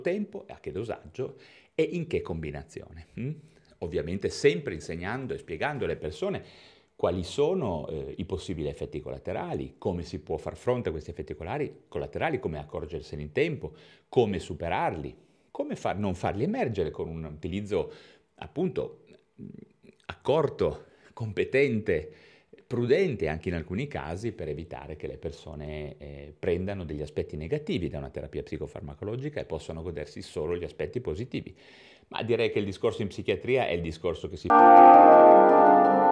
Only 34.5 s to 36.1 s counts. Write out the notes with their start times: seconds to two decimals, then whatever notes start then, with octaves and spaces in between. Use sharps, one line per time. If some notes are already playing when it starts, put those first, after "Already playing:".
Already playing: A#3 D4 G4
34.59 F3
34.76 C4 F4 G#4
34.94 D#3
35.12 A#3 D4
35.31 G3
35.49 D4 F4 G#4
35.66 D3
35.85 G3 C4